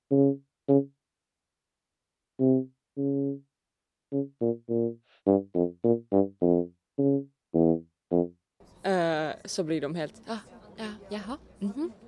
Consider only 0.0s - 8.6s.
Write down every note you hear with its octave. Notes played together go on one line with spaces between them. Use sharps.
C#3
C#3
C3
C#3
C#3
A#2
A#2
G2
F2
A#2
G2
F2
C#3
E2
F2